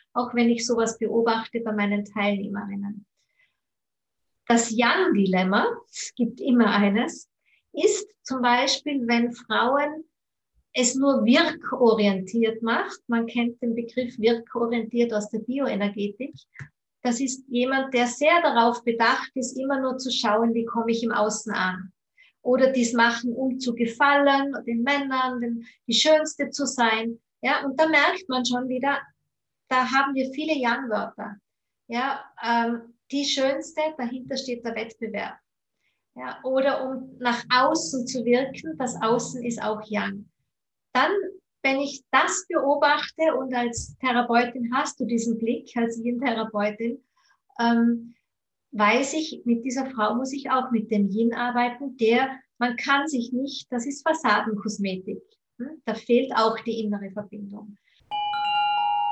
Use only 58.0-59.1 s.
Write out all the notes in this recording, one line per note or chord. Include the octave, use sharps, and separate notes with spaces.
G#5 F#7
F6
F7
G#5
A#5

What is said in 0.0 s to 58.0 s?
auch wenn ich sowas beobachte bei meinen Teilnehmerinnen. Das Yang-Dilemma, es gibt immer eines, ist zum Beispiel, wenn Frauen es nur wirkorientiert macht. Man kennt den Begriff wirkorientiert aus der Bioenergetik. Das ist jemand, der sehr darauf bedacht ist, immer nur zu schauen, wie komme ich im Außen an oder dies machen, um zu gefallen, den Männern, den, die Schönste zu sein. Ja, und da merkt man schon wieder, da haben wir viele Young-Wörter. Ja, ähm, die Schönste, dahinter steht der Wettbewerb. Ja, oder um nach außen zu wirken, das Außen ist auch Young. Dann, wenn ich das beobachte und als Therapeutin hast du diesen Blick, als Yin-Therapeutin, ähm, weiß ich, mit dieser Frau muss ich auch mit dem Yin arbeiten, der, man kann sich nicht, das ist Fassadenkosmetik. Hm? Da fehlt auch die innere Verbindung.